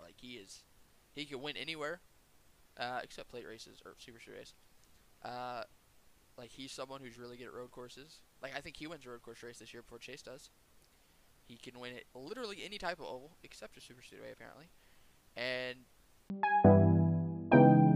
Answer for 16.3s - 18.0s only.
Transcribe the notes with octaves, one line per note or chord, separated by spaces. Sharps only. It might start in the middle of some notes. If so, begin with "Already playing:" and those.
Already playing: G3
G#5
G2 E3 G3 B3 E4
C#3 E3 G#3 B3 D#4 G5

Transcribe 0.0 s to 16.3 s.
Like he is, he can win anywhere, uh, except plate races or super street. Uh, like he's someone who's really good at road courses. Like I think he wins a road course race this year before Chase does. He can win it literally any type of oval except a super speedway apparently, and